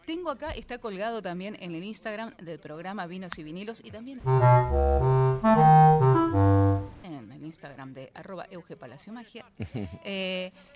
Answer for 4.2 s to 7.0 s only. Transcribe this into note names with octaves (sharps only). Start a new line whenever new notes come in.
C3
B2
C#2
C3
A3
D#3
C3
E4
G2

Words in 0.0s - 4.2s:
Tengo acá, está colgado también en el Instagram del programa Vinos y Vinilos y también